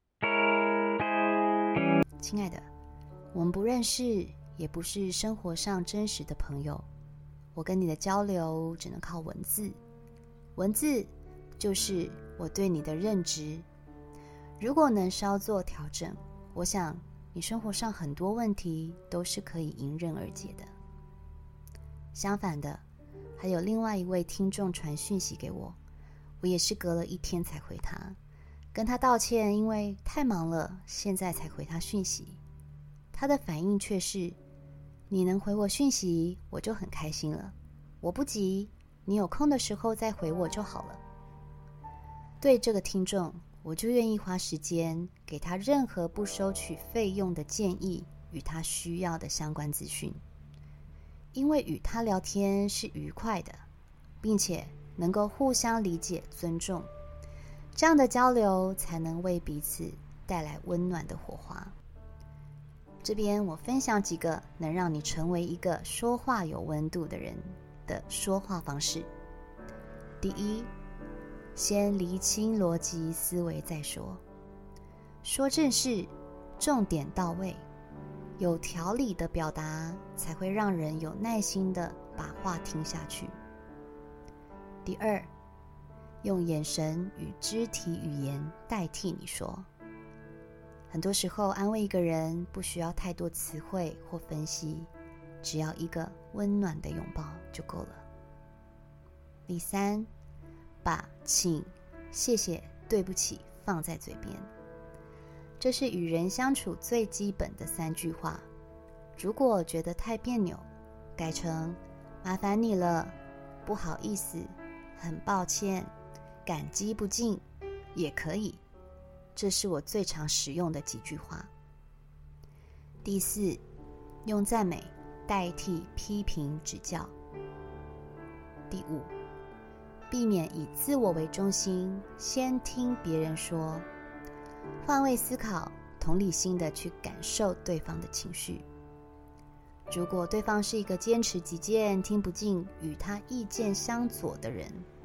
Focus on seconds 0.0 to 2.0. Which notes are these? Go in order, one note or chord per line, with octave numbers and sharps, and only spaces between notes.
G#3 E4 A#4 C#5
G#3 E4 G#4 C5
E3 G3 C#4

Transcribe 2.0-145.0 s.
亲爱的，我们不认识，也不是生活上真实的朋友。我跟你的交流只能靠文字，文字就是我对你的认知。如果能稍作调整，我想你生活上很多问题都是可以迎刃而解的。相反的，还有另外一位听众传讯息给我，我也是隔了一天才回他。跟他道歉，因为太忙了，现在才回他讯息。他的反应却是：“你能回我讯息，我就很开心了。我不急，你有空的时候再回我就好了。”对这个听众，我就愿意花时间给他任何不收取费用的建议与他需要的相关资讯，因为与他聊天是愉快的，并且能够互相理解、尊重。这样的交流才能为彼此带来温暖的火花。这边我分享几个能让你成为一个说话有温度的人的说话方式。第一，先厘清逻辑思维再说，说正事，重点到位，有条理的表达才会让人有耐心的把话听下去。第二。用眼神与肢体语言代替你说。很多时候，安慰一个人不需要太多词汇或分析，只要一个温暖的拥抱就够了。第三，把请、谢谢、对不起放在嘴边。这是与人相处最基本的三句话。如果觉得太别扭，改成麻烦你了，不好意思，很抱歉，感激不尽，也可以。这是我最常使用的几句话。第四，用赞美代替批评指教。第五，避免以自我为中心，先听别人说，换位思考，同理心的去感受对方的情绪。如果对方是一个坚持己见、听不进、与他意见相左的人，